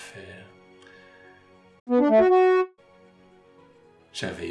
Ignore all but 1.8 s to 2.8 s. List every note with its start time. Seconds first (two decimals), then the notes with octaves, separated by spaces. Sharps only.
1.90 B3
2.00 D4
2.10 A3
2.20 F#4
2.30 F#4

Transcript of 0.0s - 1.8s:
fait.